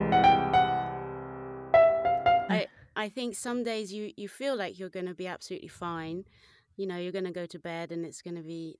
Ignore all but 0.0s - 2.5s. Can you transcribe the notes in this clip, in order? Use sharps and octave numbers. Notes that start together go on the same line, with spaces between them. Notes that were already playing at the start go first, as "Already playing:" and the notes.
Already playing: C2 C3 E3 G#3
F#5
G5
F#5
E5
F5
F5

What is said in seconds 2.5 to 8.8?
I, I think some days you, you feel like you're going to be absolutely fine. You know, you're going to go to bed and it's going to be